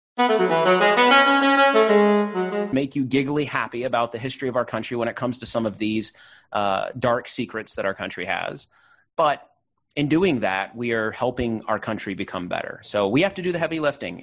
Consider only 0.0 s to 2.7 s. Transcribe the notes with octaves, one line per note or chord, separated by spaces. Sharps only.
B3
A3
F#3
E3
F#3
G#3
B3
C#4
C#4
C#4
C#4
A3
G#3
F#3
G#3